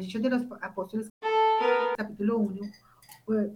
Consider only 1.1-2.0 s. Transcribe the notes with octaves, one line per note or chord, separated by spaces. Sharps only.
A4
B3 A#4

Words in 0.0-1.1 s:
Hechos de los Apóstoles